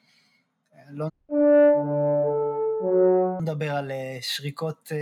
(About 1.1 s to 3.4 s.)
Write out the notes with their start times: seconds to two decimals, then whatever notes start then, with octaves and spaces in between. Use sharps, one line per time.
1.32 D4
1.76 D3
2.24 A4
2.82 F#3